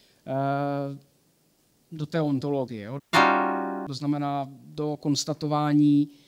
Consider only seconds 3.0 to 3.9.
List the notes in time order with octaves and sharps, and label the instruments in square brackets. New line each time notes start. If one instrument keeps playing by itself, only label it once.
[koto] G3 C#4 D#4 F4 F#4 F5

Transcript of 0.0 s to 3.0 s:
eh, do té ontologie. Jo?